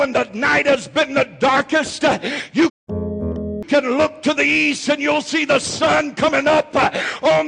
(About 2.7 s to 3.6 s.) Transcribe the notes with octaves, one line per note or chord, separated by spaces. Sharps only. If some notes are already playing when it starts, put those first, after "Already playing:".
F2 G#3
E2
G#3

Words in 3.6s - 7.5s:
can look to the east and you'll see the sun coming up on